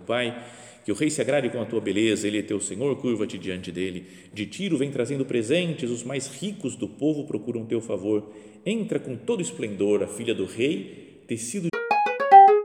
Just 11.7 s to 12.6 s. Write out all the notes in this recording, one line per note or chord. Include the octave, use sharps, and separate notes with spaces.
A#4
G#5
B4
C#5
G4
G#4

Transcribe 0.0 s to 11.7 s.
pai que o rei se agrade com a tua beleza, ele é teu senhor, curva-te diante dele. De tiro vem trazendo presentes, os mais ricos do povo procuram teu favor. Entra com todo esplendor, a filha do rei, tecido